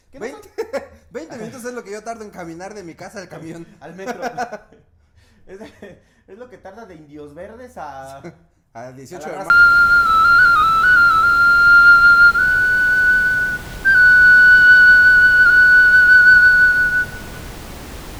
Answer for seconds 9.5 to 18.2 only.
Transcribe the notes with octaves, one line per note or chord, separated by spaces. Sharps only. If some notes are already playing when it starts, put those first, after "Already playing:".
Already playing: F6
E6
F6
F#6
F6
D#6
E6
F#6
F6
E6
F6
F6
F#6
G6
F#6
F6
F#6